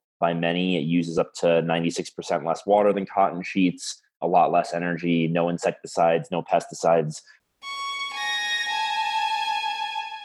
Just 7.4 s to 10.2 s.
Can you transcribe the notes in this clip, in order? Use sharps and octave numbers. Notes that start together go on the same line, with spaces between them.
C#6
G#5 A#6
G#5 A5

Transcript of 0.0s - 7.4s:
by many. It uses up to 96% less water than cotton sheets, a lot less energy, no insecticides, no pesticides.